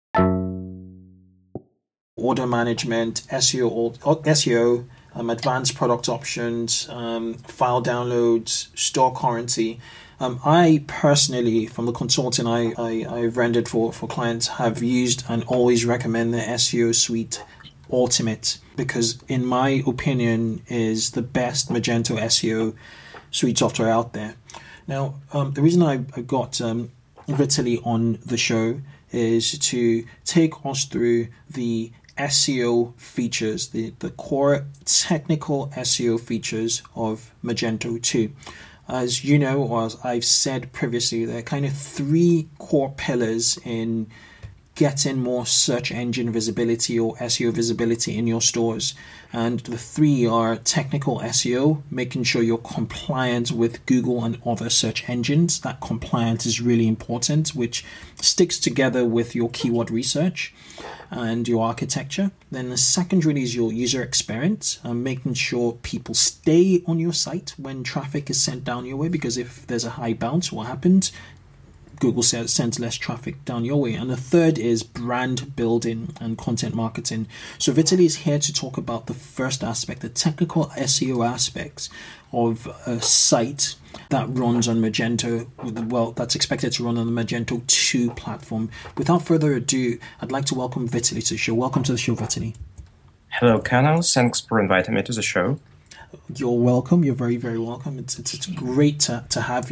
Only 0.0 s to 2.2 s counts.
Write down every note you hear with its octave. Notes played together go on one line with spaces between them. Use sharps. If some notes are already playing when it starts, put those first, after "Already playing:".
F#2 E5 A5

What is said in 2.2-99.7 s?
order management, SEO, SEO um, advanced product options, um, file downloads, store currency. Um, I personally, from the consulting I, I, I've rendered for, for clients, have used and always recommend the SEO Suite Ultimate because, in my opinion, is the best Magento SEO suite software out there. Now, um, the reason I, I got um, Vitaly on the show is to take us through the SEO features, the, the core technical SEO features of Magento 2. As you know, or as I've said previously, there are kind of three core pillars in getting more search engine visibility or SEO visibility in your stores. And the three are technical SEO, making sure you're compliant with Google and other search engines. That compliance is really important, which sticks together with your keyword research and your architecture. Then the second really is your user experience, uh, making sure people stay on your site when traffic is sent down your way. Because if there's a high bounce, what happens? Google sends less traffic down your way. And the third is brand building and content marketing. So Vitaly is here to talk about the first aspect, the technical SEO aspects of a site that runs on Magento, well, that's expected to run on the Magento 2 platform. Without further ado, I'd like to welcome Vitaly to the show. Welcome to the show, Vitaly. Hello, Kunle. Thanks for inviting me to the show. You're welcome. You're very, very welcome. It's it's, it's great to, to have